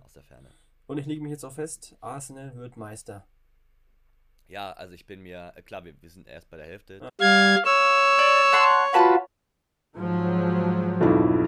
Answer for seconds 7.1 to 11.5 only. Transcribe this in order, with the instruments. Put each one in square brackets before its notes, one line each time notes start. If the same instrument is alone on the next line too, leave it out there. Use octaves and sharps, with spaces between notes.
[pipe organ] G3 G#6 [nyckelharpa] F5
[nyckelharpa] C#5 [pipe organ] E6
[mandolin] D5
F#5 A5 C6
[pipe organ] F4 F#4 [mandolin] B4 A5 B5
[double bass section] G#2 F3 F#3
[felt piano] B1 F2 E4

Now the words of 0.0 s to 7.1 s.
aus der Ferne. Und ich lege mich jetzt auch fest, Arsenal wird Meister. Ja, also ich bin mir, äh, klar, wir, wir sind erst bei der Hälfte ja.